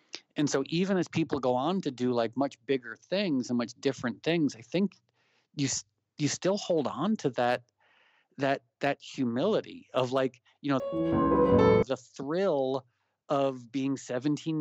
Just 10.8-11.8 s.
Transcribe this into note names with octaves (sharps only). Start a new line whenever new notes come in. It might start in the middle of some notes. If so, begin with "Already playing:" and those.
Already playing: C#5
E3
C#2
F#3 B4
B4
A1
A4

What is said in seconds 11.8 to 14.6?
the thrill of being 17